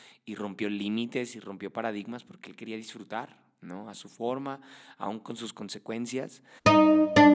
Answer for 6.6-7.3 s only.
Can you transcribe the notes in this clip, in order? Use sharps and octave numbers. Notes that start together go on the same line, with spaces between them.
D#4
D4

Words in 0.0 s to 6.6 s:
y rompió límites y rompió paradigmas porque él quería disfrutar. ¿No? A su forma, aún con sus consecuencias,